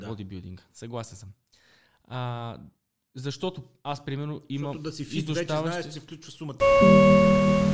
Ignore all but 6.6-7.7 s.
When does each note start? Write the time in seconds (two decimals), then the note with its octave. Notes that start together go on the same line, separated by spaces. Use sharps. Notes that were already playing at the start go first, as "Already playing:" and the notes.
Already playing: C#5
6.81 D#3 G3 A#3